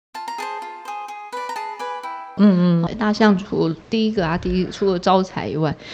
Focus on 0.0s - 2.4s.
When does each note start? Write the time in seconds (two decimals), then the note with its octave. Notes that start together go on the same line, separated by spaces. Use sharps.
0.14 F4 A5
0.28 A#5
0.38 G#4 C5 A5
0.62 F4
0.85 G#4 C5
1.08 G#4
1.32 B4 D5
1.49 A#5
1.56 G#4 A5
1.79 B4 D5 G#5
2.03 E4 G5